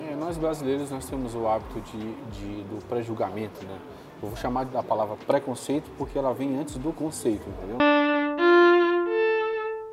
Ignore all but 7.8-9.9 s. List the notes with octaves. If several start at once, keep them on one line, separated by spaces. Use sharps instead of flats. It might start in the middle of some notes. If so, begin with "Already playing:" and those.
Already playing: D4
F4
A4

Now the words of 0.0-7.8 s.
É, nós brasileiros nós temos o hábito de, de do pré-julgamento, né? Eu vou chamar da palavra preconceito porque ela vem antes do conceito, entendeu?